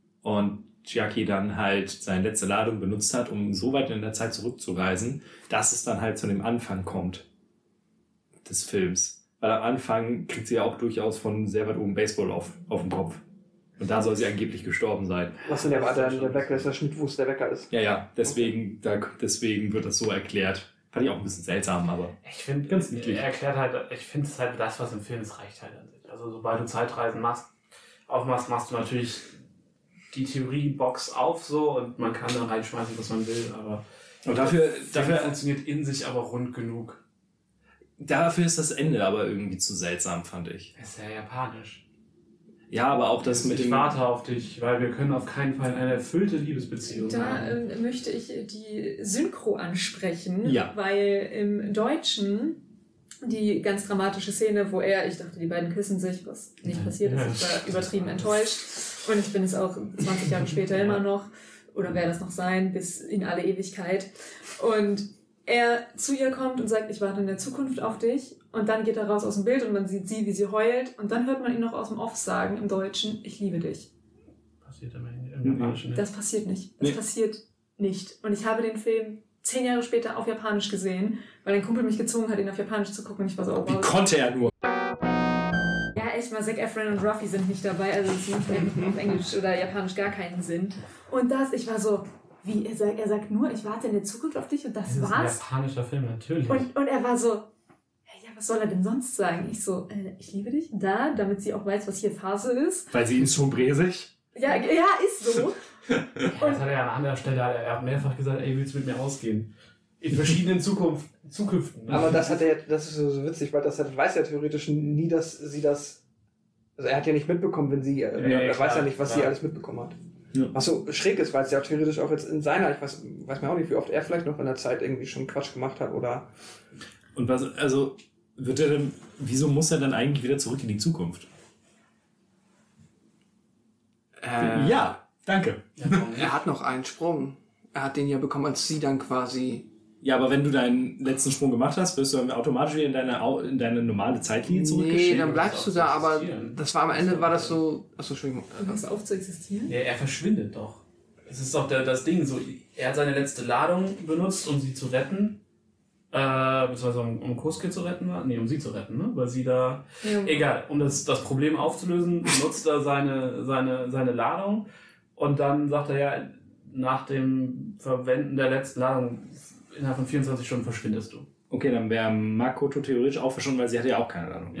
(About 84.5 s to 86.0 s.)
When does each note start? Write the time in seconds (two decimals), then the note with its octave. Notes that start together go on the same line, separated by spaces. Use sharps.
84.64 F#3 A#3 B3 G4 B4
85.02 B1 F3 B3 D#4 F#5
85.52 A1 G6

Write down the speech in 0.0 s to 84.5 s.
und Chiaki dann halt seine letzte Ladung benutzt hat, um so weit in der Zeit zurückzureisen, dass es dann halt zu dem Anfang kommt des Films. Weil am Anfang kriegt sie ja auch durchaus von sehr weit oben Baseball auf, auf den Kopf. Und da soll sie angeblich gestorben sein. Was denn der war dann der Wecker, ist der Schnitt, wo es der Wecker ist. Ja, ja, deswegen, da, deswegen wird das so erklärt. Fand ich auch ein bisschen seltsam, aber. Ich finde, Ganz niedlich. er erklärt halt, ich finde es halt das, was im Film ist, reicht halt an sich. Also sobald du Zeitreisen machst, aufmachst, machst du natürlich die Theoriebox auf so und man kann da reinschmeißen, was man will, aber Und dafür, dafür, funktioniert in sich aber rund genug. dafür ist das Ende aber irgendwie zu seltsam, fand ich. Ist ja japanisch. Ja, aber auch das mit ich dem. warte auf dich, weil wir können auf keinen Fall eine erfüllte Liebesbeziehung Da haben. ähm, möchte ich die Synchro ansprechen, Ja. weil im Deutschen die ganz dramatische Szene, wo er, ich dachte, die beiden küssen sich, was nicht passiert ist, ich war übertrieben enttäuscht und ich bin es auch 20 Jahre später immer noch oder werde es noch sein, bis in alle Ewigkeit und er zu ihr kommt und sagt, ich warte in der Zukunft auf dich und dann geht er raus aus dem Bild und man sieht sie, wie sie heult und dann hört man ihn noch aus dem Off sagen im Deutschen, ich liebe dich. Passiert im, im Japanischen nicht. Das passiert nicht. Das Nee. passiert nicht. Und ich habe den Film zehn Jahre später auf Japanisch gesehen, weil ein Kumpel mich gezwungen hat, ihn auf Japanisch zu gucken. Und ich war so, oh, Wie wow. konnte er nur?